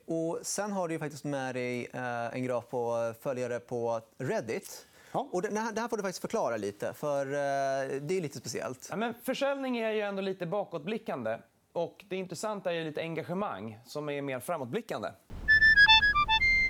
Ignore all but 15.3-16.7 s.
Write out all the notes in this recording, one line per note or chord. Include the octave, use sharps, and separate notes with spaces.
A6
A6
G#6
A5
G#6
D6
A5
C7